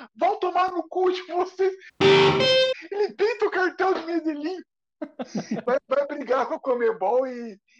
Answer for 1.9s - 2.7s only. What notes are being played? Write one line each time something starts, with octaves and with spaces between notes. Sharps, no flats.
D2 G4
C5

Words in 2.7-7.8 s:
Ele tenta o cartel de Medellín. Vai, vai brigar com a Comebol e,